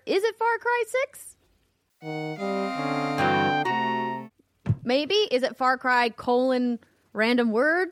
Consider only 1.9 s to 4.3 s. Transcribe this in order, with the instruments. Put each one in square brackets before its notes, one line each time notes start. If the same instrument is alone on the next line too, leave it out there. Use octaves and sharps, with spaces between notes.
[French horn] D#3 [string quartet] F#5
[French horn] G3 [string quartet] C4 D#5 F5
[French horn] D3 [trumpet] C#4
[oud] G2 E3 F#3 [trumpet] G5
[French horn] C3 [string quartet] A3 [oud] F#4 [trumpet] A#5